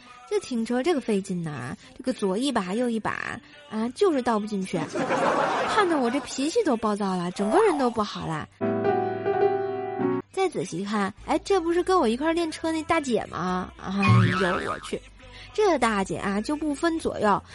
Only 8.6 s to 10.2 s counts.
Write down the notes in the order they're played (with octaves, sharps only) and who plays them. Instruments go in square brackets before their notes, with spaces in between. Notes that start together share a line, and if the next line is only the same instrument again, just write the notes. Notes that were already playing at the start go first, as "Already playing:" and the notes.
Already playing: [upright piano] A2 G3 B3 E4
G4
F#4
G4
F#4
G4
B2 F#3 C#4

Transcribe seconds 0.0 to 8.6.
这停车这个费劲呐，这个左一把右一把啊，就是倒不进去，看得我这脾气都暴躁了，整个人都不好了。